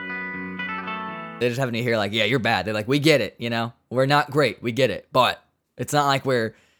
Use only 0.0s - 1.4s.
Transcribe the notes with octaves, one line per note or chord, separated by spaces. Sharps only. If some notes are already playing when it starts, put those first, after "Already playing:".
Already playing: F#2 B4
B3
F#2
F#2 B4
A4
G4
A3 B3 A4
E3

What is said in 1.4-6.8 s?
They're just having to hear like, "Yeah, you're bad." They're like, "We get it, you know, we're not great, we get it, but." It's not like we're,